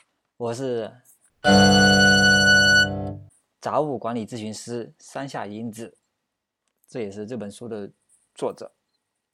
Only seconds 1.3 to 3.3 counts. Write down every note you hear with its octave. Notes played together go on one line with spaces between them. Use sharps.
C2 G2 D3 F#6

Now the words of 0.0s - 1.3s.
我是